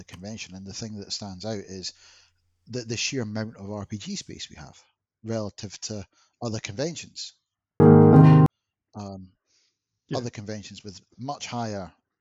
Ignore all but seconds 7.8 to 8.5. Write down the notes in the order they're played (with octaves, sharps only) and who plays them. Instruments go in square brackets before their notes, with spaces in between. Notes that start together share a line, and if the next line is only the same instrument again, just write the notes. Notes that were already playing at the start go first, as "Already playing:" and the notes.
Already playing: [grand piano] G#2 D#3 A#3 G#4
C3 D#3 C4